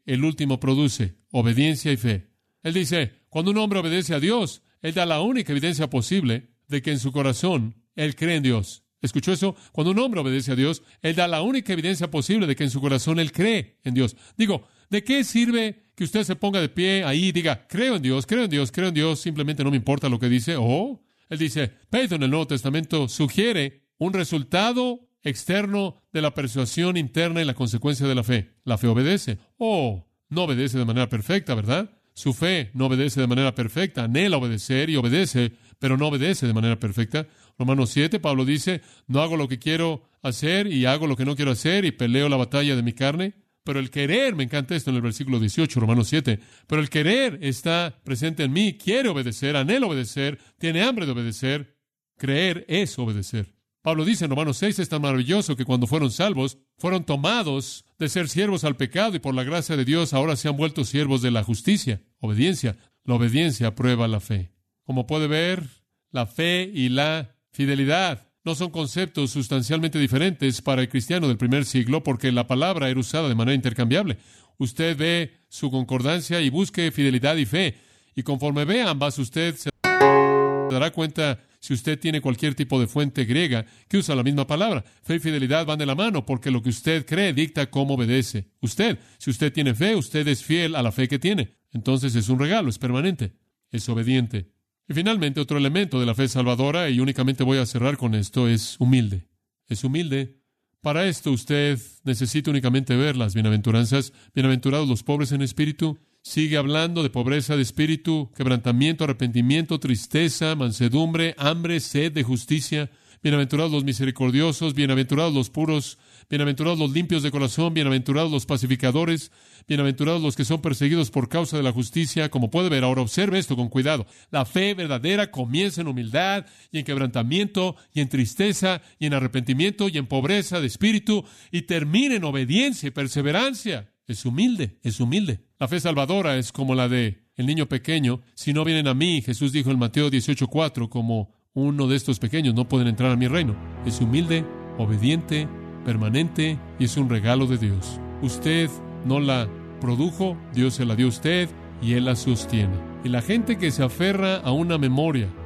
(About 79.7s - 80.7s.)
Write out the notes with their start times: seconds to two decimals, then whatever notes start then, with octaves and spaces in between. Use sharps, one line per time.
79.84 F#4
80.01 C#3 G#4 C6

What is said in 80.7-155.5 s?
dará cuenta si usted tiene cualquier tipo de fuente griega que usa la misma palabra. Fe y fidelidad van de la mano porque lo que usted cree dicta cómo obedece. Usted, si usted tiene fe, usted es fiel a la fe que tiene. Entonces es un regalo, es permanente, es obediente. Y finalmente, otro elemento de la fe salvadora, y únicamente voy a cerrar con esto, es humilde. Es humilde. Para esto usted necesita únicamente ver las bienaventuranzas. Bienaventurados los pobres en espíritu, Sigue hablando de pobreza de espíritu, quebrantamiento, arrepentimiento, tristeza, mansedumbre, hambre, sed de justicia. Bienaventurados los misericordiosos, bienaventurados los puros, bienaventurados los limpios de corazón, bienaventurados los pacificadores, bienaventurados los que son perseguidos por causa de la justicia. Como puede ver ahora, observe esto con cuidado. La fe verdadera comienza en humildad y en quebrantamiento y en tristeza y en arrepentimiento y en pobreza de espíritu y termina en obediencia y perseverancia. Es humilde, es humilde. La fe salvadora es como la de el niño pequeño. Si no vienen a mí, Jesús dijo en Mateo 18:4, como uno de estos pequeños no pueden entrar a mi reino. Es humilde, obediente, permanente y es un regalo de Dios. Usted no la produjo, Dios se la dio a usted y Él la sostiene. Y la gente que se aferra a una memoria,